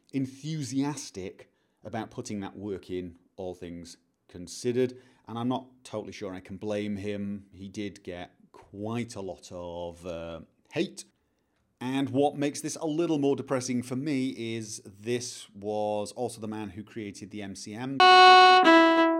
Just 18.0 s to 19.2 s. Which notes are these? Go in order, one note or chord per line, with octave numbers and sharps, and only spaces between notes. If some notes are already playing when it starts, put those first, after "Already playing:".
Already playing: F#4
E4